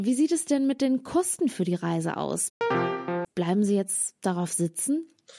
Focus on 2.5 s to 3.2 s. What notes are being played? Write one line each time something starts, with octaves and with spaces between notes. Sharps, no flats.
A#4
C3 F3 G4
F3